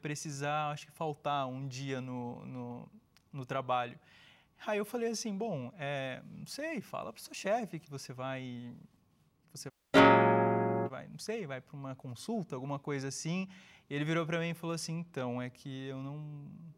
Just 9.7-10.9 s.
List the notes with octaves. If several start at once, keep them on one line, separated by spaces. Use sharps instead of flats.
A#2 F#3 G#3 C#4